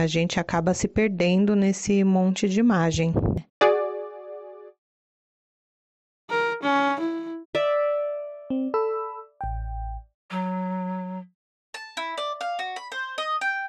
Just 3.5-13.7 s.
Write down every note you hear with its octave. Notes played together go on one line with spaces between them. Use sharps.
F#4 G#4 D5
A#4
C#4
E4
D5 E5
C4
A4 B5 E6
A1 G5
F#3
A5
E4
D5
F5
F#4
B5
C5
D#5
G5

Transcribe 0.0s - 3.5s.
A gente acaba se perdendo nesse monte de imagem.